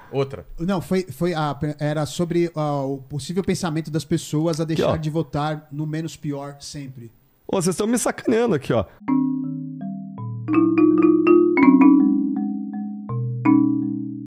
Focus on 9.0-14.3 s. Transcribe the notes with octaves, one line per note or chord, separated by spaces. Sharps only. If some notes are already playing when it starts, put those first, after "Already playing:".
Already playing: G#3
D#3 C4 D4
D#3
G3
A#2
D#4
F#3 D4 E4
D#4 F4
F#3
E4
D#4 F4
A3 D#4 F4
C#4
F#3 C4 D4
C#4 D#4
G#3
G#3
G#3
B2
G#3 C#4 D#4
G#3